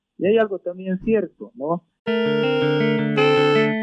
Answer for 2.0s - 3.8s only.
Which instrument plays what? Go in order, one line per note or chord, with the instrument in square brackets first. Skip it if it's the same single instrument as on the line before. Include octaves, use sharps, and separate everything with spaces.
[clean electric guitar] A3 [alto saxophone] A#4
[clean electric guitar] D3
C4
D3
A3
D3
[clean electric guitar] C4 [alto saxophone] A4
[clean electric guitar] D3
A3